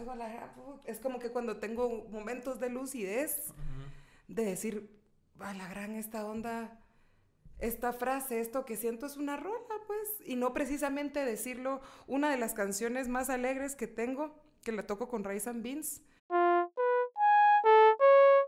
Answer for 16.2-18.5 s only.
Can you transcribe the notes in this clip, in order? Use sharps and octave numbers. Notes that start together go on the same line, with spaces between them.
F4
B4
G#5
A4
C#5